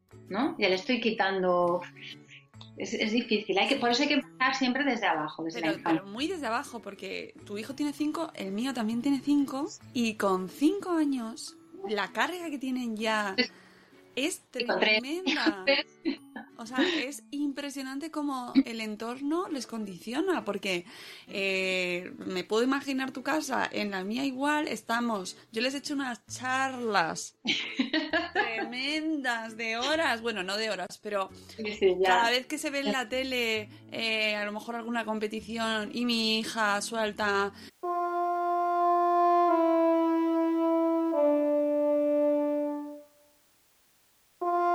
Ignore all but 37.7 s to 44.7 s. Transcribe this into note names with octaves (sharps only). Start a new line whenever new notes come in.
F4
E4
D4
F4